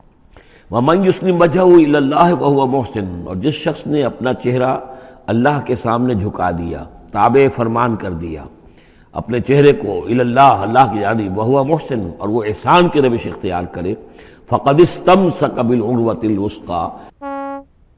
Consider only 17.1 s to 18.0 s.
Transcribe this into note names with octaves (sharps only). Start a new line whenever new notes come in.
C#4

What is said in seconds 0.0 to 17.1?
وَمَنْ يُسْلِمْ وَجْهَهُ إِلَى اللَّهِ وَهُوَ اور جس شخص نے اپنا چہرہ اللہ کے سامنے جھکا دیا، تابع فرمان کر دیا، اپنے چہرے کو اللہ اللہ کی جانی وَهُوَ محسن اور وہ احسان کی روش اختیار کرے، فَقَدْ اسْتَمْسَكَ بِالْعُرْوَةِ الْوُسْقَى۔